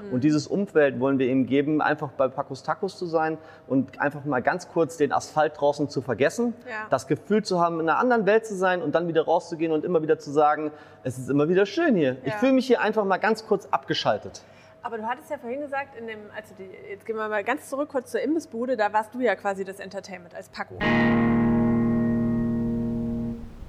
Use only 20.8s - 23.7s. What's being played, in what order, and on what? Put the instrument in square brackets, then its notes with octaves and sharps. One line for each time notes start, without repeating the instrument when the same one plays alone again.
[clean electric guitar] A#2 D#3 G#3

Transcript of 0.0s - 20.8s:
Mhm. Und dieses Umfeld wollen wir ihm geben, einfach bei Pacos Tacos zu sein und einfach mal ganz kurz den Asphalt draußen zu vergessen, Ja. das Gefühl zu haben, in einer anderen Welt zu sein und dann wieder rauszugehen und immer wieder zu sagen, es ist immer wieder schön hier. Ich Ja. fühle mich hier einfach mal ganz kurz abgeschaltet. Aber du hattest ja vorhin gesagt, in dem, also die, jetzt gehen wir mal ganz zurück kurz zur Imbissbude, da warst du ja quasi das Entertainment als Paco.